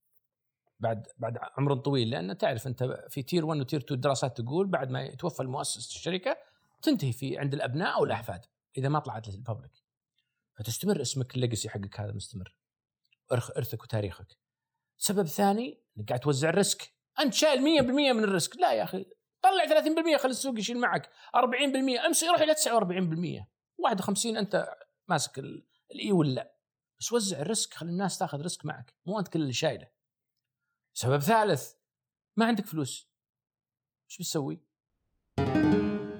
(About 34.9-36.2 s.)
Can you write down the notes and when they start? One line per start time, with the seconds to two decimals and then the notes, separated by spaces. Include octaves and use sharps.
35.38 C#3
35.46 C3
35.55 D#4
35.63 D3
35.72 G#3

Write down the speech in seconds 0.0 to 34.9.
بعد بعد عمر طويل لأن تعرف أنت في تير 1 وتير 2 الدراسات تقول بعد ما يتوفى المؤسس الشركة تنتهي في عند الأبناء أو الأحفاد إذا ما طلعت للببليك. فتستمر اسمك الليجسي حقك هذا مستمر. إرثك وتاريخك. سبب ثاني إنك قاعد توزع ال risk. أنت شايل 100% من ال risk. لا يا أخي طلع 30% خلي السوق يشيل معك. 40% امس يروح إلى 49% 51 أنت ماسك ال- الإي ولا. بس وزع ال risk خلي الناس تاخذ risk معك. مو أنت كل اللي شايله. سبب ثالث ما عندك فلوس. إيش بتسوي؟